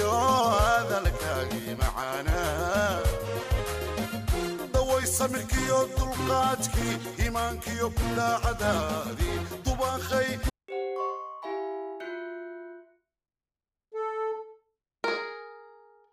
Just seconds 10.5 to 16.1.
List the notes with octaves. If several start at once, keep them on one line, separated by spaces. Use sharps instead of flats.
G4 C5 F#5
D#5 C6 C#6
E4 G4 E5 F5 G#5 B5
F4 F#4 E5 F#6 G6 C#7
A4
G#4 A#4